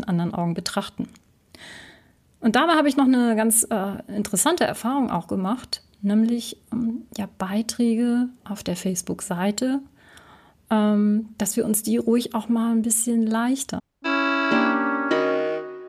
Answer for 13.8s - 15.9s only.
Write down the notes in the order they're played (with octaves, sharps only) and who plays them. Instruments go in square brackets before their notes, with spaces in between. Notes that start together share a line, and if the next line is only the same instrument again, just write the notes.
[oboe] C#4 [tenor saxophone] E4
[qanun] A#3 D4 G4
[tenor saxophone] D#3 [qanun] F#4 D#5 B5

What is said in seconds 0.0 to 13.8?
anderen Augen betrachten. Und dabei habe ich noch eine ganz äh, interessante Erfahrung auch gemacht, nämlich ähm, ja Beiträge auf der Facebook-Seite, ähm, dass wir uns die ruhig auch mal ein bisschen leichter